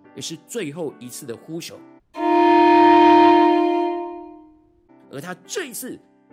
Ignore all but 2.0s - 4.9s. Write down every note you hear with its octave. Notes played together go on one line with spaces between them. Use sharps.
D#4 F4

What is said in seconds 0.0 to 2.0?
也是最后一次的呼求。